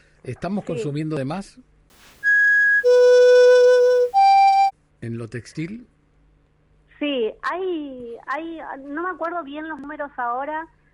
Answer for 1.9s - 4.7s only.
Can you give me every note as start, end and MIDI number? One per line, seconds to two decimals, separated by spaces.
2.24 2.79 92
2.84 4.03 71
4.14 4.68 79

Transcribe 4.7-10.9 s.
en lo textil? Sí, hay, hay, no me acuerdo bien los números ahora,